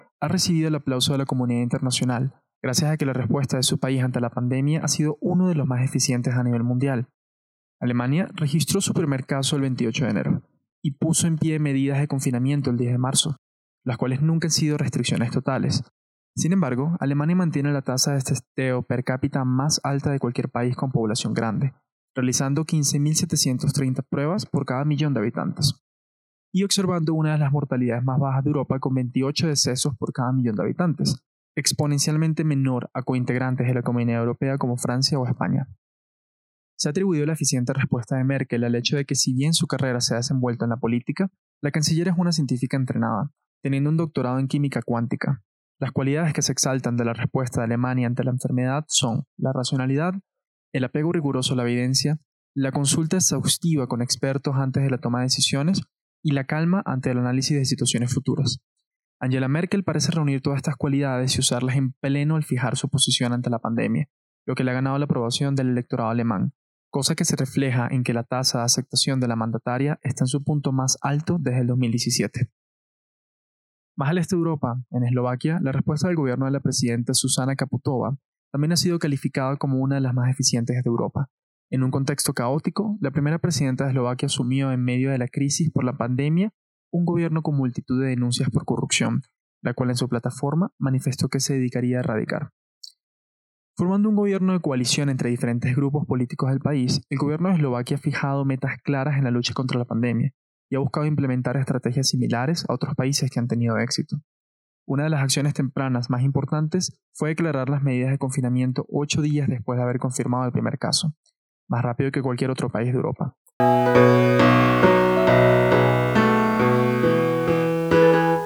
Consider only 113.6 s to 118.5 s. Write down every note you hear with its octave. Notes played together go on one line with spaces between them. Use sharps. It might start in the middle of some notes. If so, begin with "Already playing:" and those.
Already playing: B2 E5 G#5
B4
B2 A4 C#5
B1
F#3
E5
B1 B4 D#5
B1 G#4 B4
A3 F#4 A4
B2
E3
E3
E3 G#4 B4
A4
G#4 B4